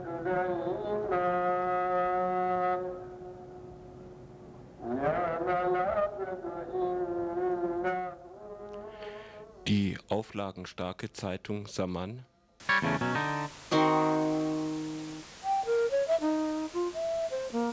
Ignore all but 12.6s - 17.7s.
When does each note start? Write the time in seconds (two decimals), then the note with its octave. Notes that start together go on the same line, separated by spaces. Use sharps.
12.69 G3 C#5
12.82 E2 C#3 A3 C#4
13.01 B2 F#3 C#4
13.15 D3 D#4
13.71 D#3 C4 F#4 D#5
15.44 G5
15.66 A#4
15.91 C#5
16.08 E5
16.21 D#4
16.74 F4
16.94 E5
17.31 C5
17.52 A#3